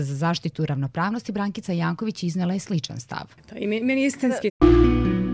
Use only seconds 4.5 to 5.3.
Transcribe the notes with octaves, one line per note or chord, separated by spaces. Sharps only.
A#1 D#4 F4
B3
F#3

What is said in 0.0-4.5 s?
za zaštitu ravnopravnosti Brankica Janković iznela je sličan stav. Da, I meni istinski